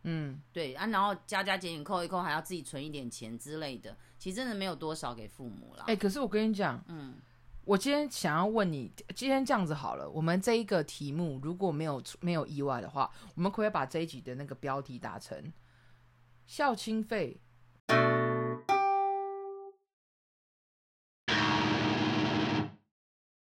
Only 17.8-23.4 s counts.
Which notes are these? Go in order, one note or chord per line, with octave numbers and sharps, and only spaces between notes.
B2 A3 D4
G4
D2 G#2